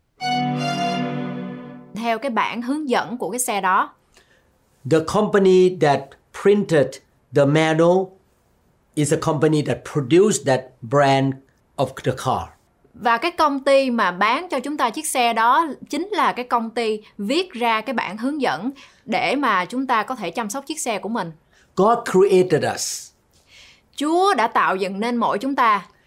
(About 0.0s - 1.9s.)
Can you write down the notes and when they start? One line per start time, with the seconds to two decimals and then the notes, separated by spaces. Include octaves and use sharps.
0.20 D3 F#3 B3 F#5
0.57 F5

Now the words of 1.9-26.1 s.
theo cái bản hướng dẫn của cái xe đó. The company that printed the manual is a company that produced that brand of the car. Và cái công ty mà bán cho chúng ta chiếc xe đó chính là cái công ty viết ra cái bản hướng dẫn để mà chúng ta có thể chăm sóc chiếc xe của mình. God created us Chúa đã tạo dựng nên mỗi chúng ta